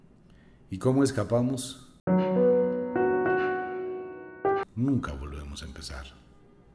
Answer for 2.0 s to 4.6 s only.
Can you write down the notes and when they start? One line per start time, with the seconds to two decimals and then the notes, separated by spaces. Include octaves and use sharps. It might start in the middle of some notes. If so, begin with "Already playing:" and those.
2.07 F#3
2.36 B3
2.96 F#4
3.26 F#4
4.45 G4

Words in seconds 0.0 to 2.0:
¿Y cómo escapamos?